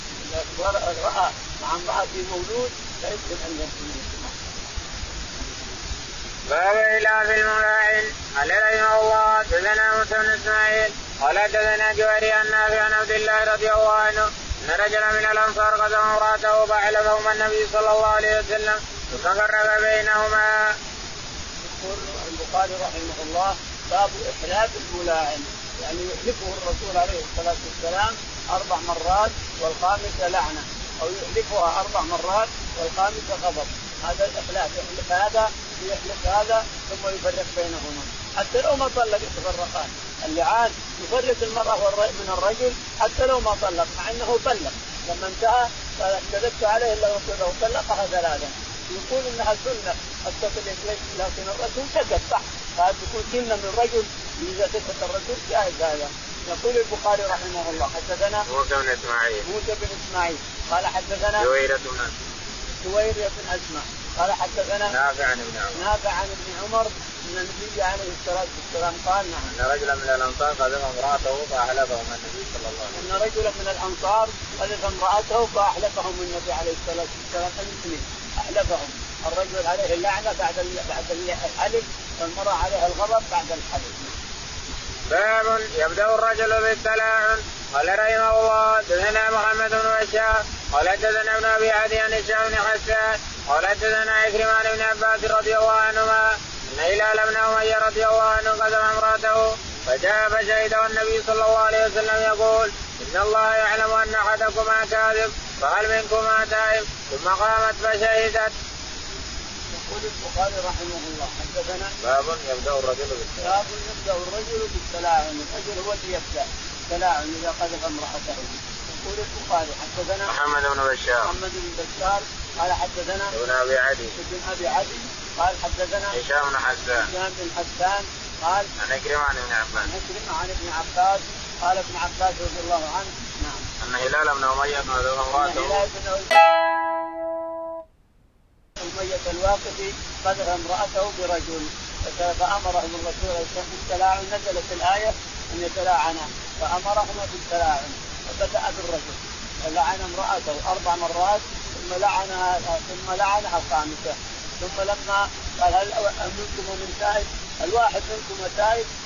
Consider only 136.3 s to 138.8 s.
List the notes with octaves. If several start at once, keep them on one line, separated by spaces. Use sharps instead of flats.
E4 E5 G#5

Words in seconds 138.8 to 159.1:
أمية الواقفي قذف امرأته برجل فأمرهم الرسول عليه الصلاة بالتلاعن نزلت الآية أن يتلاعنا فامرهم بالتلاعن فبدا بالرجل فلعن امرأته أربع مرات ثم لعنها ثم لعنها الخامسه ثم لما قال هل منكم من تائب؟ الواحد منكم تائب